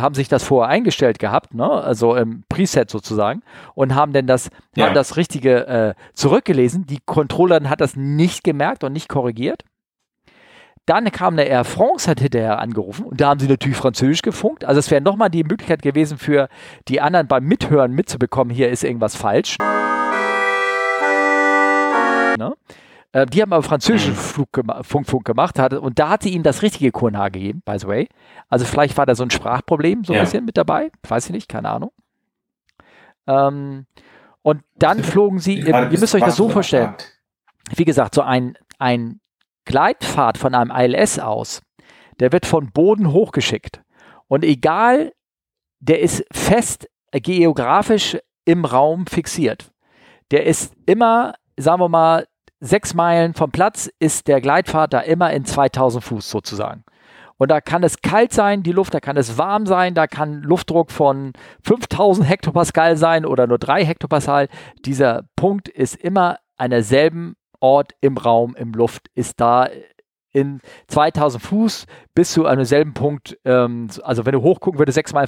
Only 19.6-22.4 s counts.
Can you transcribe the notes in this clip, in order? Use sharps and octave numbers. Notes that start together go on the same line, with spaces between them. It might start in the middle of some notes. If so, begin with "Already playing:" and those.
Already playing: G#3 B3 D#4 G#4 C#5
G4 B4 E5 G5
D4 G4 B4
A#3 C#4 F#4 A#4 C#5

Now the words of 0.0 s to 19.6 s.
haben sich das vorher eingestellt gehabt, ne? also im Preset sozusagen, und haben dann das, ja. haben das Richtige äh, zurückgelesen. Die Controllerin hat das nicht gemerkt und nicht korrigiert. Dann kam eine Air France, hat hinterher angerufen und da haben sie natürlich Französisch gefunkt. Also es wäre nochmal die Möglichkeit gewesen für die anderen beim Mithören mitzubekommen, hier ist irgendwas falsch.